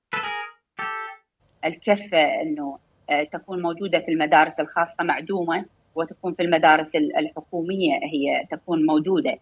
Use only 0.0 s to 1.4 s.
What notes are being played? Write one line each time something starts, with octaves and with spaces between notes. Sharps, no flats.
A4 B4
G#4 A#4
G4 A4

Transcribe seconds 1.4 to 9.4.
الكفه إنه آه، تكون موجودة في المدارس الخاصة معدومة وتكون في المدارس الحكومية هي تكون موجودة.